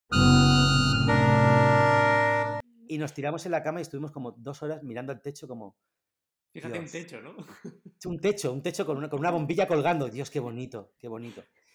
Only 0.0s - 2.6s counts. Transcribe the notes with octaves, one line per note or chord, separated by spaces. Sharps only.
F#1 B3 D#6 F6 F#6
F#2 A2 C3
D4 A#4